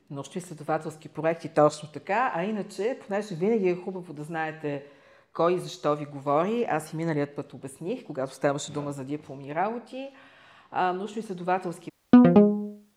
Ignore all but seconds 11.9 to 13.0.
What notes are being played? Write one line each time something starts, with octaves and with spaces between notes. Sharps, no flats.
B3
F3
G#3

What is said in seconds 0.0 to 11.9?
Научно-изследователски проекти, точно така. А иначе, понеже винаги е хубаво да знаете кой и защо ви говори, аз и миналият път обясних, когато ставаше дума за дипломни работи. научно-изследователски